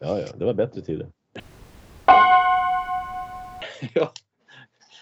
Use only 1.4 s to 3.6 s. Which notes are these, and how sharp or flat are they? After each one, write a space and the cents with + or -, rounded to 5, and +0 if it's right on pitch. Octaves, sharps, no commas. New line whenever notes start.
F#5 -15 C6 +30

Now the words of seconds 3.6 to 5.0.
Ja.